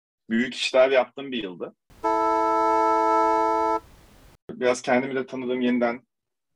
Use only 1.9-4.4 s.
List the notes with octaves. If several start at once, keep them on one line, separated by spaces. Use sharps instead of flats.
E4 A4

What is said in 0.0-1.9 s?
büyük işler yaptığım bir yıldı.